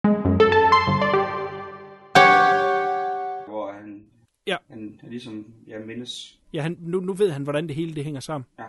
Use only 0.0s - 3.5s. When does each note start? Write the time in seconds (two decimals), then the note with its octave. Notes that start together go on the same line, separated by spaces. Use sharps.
0.04 G#3
0.25 F#2
0.40 A4
0.52 A5
0.72 C6
0.87 G1
1.01 D5
1.13 G4
2.15 G4 C#5 F#5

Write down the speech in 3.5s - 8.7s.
hvor han, ja. han ligesom, ja, mindes. Ja, han, nu, nu ved han, hvordan det hele det hænger sammen.